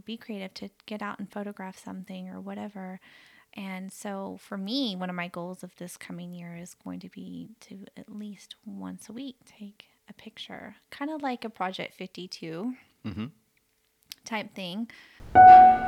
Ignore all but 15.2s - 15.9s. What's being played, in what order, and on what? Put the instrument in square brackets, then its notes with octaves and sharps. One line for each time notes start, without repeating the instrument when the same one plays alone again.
[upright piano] F#5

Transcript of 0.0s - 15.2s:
be creative to get out and photograph something or whatever. And so for me, one of my goals of this coming year is going to be to at least once a week take a picture, kind of like a Project 52 Mhm. type thing.